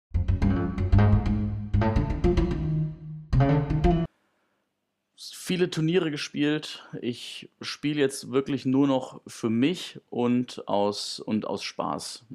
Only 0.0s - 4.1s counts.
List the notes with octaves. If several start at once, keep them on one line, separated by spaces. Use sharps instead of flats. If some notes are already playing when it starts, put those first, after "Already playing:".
F2
F#2
G2
F#2
F2
F#2
G2
G#2
A2
G#2
G#2
A2
D3
D#3
F3
E3
D#3
C3
C#3
D3
D#3
F3
E3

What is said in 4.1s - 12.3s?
viele Turniere gespielt. Ich spiele jetzt wirklich nur noch für mich und aus, und aus Spaß.